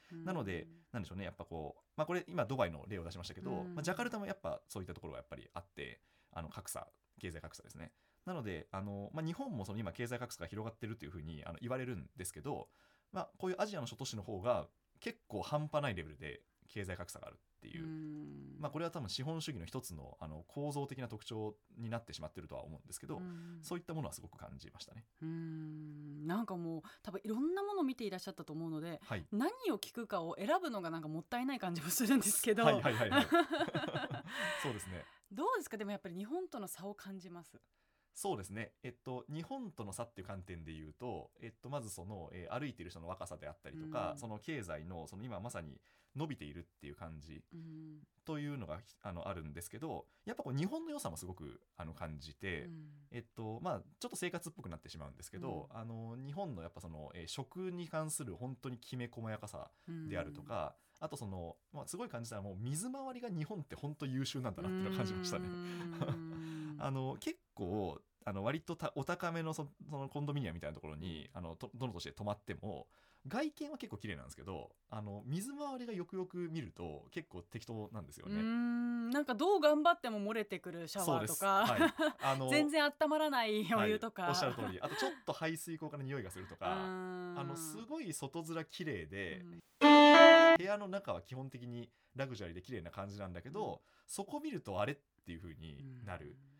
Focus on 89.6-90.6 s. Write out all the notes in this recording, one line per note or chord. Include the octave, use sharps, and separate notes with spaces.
D4
E4